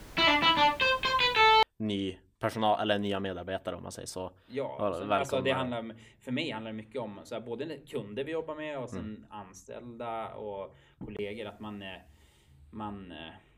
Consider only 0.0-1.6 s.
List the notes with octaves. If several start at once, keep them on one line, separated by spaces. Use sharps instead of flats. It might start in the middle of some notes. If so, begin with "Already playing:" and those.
E4
D4
E4
D4
C5
C5
B4
A4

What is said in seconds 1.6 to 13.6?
ny personal eller nya medarbetare om man säger så. Ja, alltså, välkomna. alltså det handlar, om- för mig handlar det mycket om så här, både kunder vi jobbar med och sen Mm. anställda och kollegor. Att man, eh, man, eh,